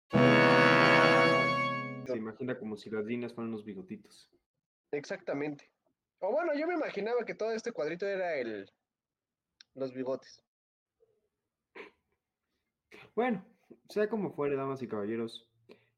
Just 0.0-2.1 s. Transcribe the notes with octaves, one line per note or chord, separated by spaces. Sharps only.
D#2 C3 E3 G#3 B3 C#5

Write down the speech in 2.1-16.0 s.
Se imagina como si las líneas fueran los bigotitos. Exactamente. O bueno, yo me imaginaba que todo este cuadrito era el los bigotes. Bueno, sea como fuere, damas y caballeros,